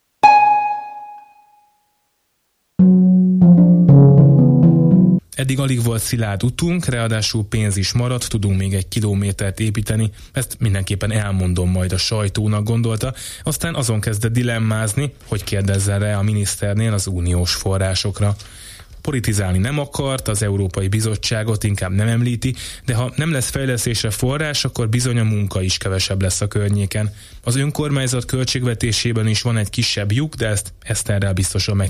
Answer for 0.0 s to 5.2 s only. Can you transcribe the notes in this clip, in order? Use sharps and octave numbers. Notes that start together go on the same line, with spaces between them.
G#5
F#3
F3
D4
C#3
E3
B3
E3
F#3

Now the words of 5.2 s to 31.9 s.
Eddig alig volt szilárd utunk, ráadásul pénz is maradt, tudunk még egy kilométert építeni, ezt mindenképpen elmondom majd a sajtónak gondolta, aztán azon kezdett dilemmázni, hogy kérdezzen rá a miniszternél az uniós forrásokra. Politizálni nem akart, az Európai Bizottságot inkább nem említi, de ha nem lesz fejlesztésre forrás, akkor bizony a munka is kevesebb lesz a környéken. Az önkormányzat költségvetésében is van egy kisebb lyuk, de ezt Eszterrel biztosan meg